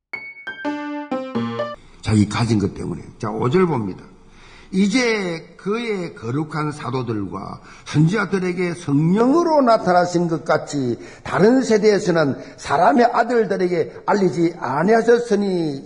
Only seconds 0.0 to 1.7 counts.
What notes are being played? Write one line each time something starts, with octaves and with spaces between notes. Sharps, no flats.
C#7
G6
D4
C4
A#2
D5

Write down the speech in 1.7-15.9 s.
자기 가진 것 때문에. 자, 5절 봅니다. 이제 그의 거룩한 사도들과 선지자들에게 성령으로 나타나신 것 같이 다른 세대에서는 사람의 아들들에게 알리지 아니하셨으니